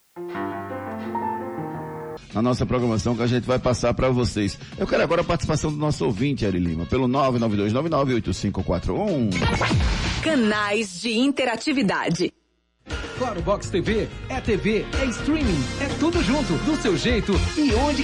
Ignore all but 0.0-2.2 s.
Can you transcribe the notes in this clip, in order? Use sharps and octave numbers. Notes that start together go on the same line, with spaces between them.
F3
G2
G2
C4
A3
A#2
A#5
A#2 A5
C4
D#3
D#2